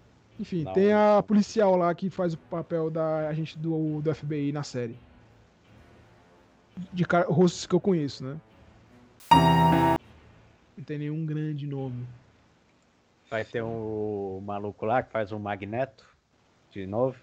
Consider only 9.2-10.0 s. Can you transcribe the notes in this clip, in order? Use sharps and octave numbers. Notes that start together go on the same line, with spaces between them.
E2 C3 E3 A#5
C3 E3